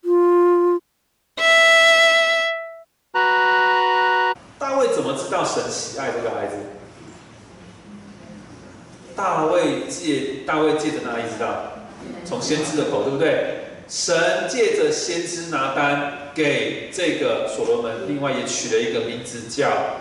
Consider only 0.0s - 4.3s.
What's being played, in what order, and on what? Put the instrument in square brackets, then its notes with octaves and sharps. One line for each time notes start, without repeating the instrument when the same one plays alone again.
[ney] F4
[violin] E5
[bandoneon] F#4 B4 A#5 F#6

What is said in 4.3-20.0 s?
大卫怎么知道神喜爱这个孩子？大卫借大卫借着哪里知道？从先知的口，对不对？神借着先知拿单给这个所罗门，另外也取了一个名字叫